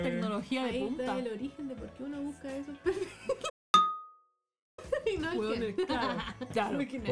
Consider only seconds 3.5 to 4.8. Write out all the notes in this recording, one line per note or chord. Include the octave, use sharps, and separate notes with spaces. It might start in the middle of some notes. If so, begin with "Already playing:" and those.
D#6